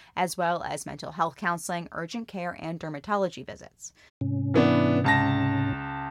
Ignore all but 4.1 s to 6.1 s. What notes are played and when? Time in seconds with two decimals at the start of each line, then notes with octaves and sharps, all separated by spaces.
4.21 G#2 C3 C#4
4.54 E3 B3 D4
5.04 C#2 A5 A#6